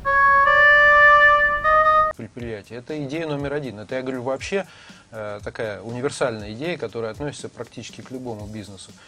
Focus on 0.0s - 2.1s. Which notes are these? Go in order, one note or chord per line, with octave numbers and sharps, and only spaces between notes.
C#5
D5
D#5
D#5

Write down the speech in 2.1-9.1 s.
предприятий, это идея номер один. Это, я говорю, вообще э, такая универсальная идея, которая относится практически к любому бизнесу.